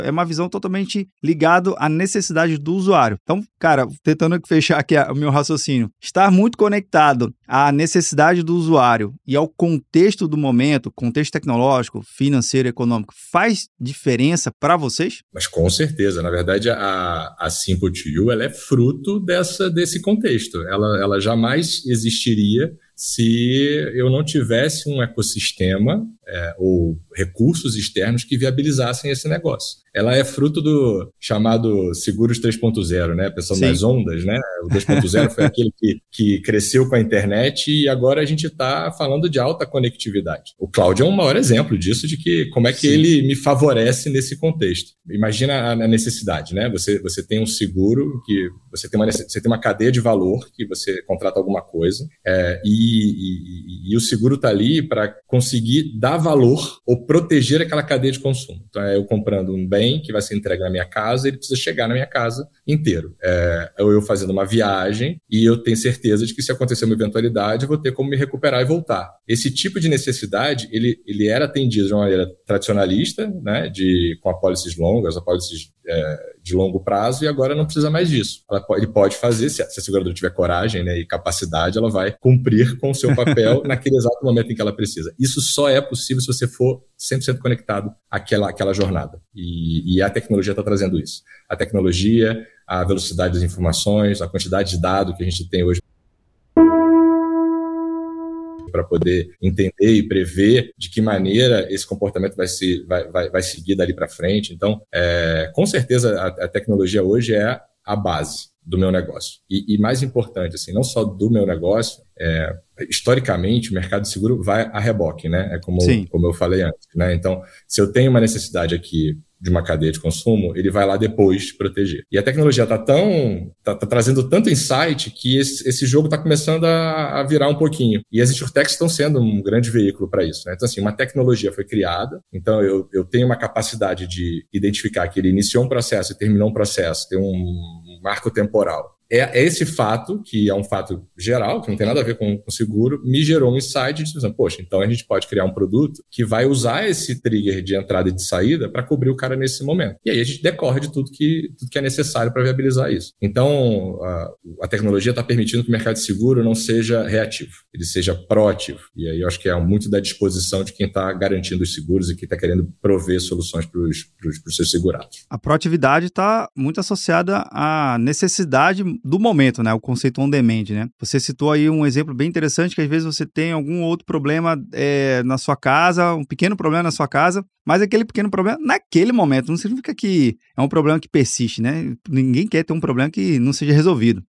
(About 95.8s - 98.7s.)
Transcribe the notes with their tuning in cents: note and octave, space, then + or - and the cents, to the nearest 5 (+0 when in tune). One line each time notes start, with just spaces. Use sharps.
E4 -15